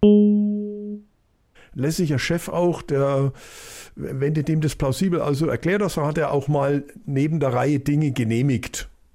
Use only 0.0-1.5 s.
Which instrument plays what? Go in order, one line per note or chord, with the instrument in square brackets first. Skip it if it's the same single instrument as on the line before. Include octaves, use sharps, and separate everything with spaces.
[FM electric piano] G#3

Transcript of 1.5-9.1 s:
lässiger Chef auch, der, wenn dem das plausibel also erklärt hat, hat er auch mal neben der Reihe Dinge genehmigt.